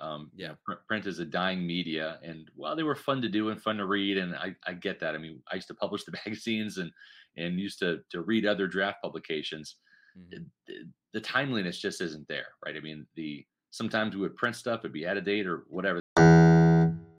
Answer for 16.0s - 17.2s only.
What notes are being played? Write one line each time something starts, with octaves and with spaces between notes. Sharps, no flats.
E2